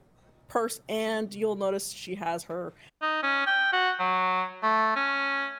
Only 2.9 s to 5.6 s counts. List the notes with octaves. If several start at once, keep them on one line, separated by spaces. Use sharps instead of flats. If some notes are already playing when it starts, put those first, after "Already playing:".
D#4
C#4
G5
F#4
F#3
A3
C#4